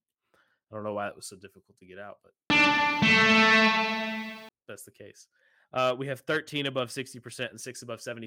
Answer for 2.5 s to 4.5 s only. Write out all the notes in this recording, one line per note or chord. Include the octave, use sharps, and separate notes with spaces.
D4
A3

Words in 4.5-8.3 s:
that's the case. Uh, we have 13 above 60% and six above 70.